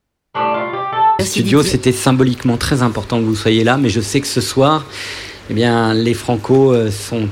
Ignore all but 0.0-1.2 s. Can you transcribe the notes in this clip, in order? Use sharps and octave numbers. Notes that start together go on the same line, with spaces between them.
A2 G3 D4
F4
G4
A4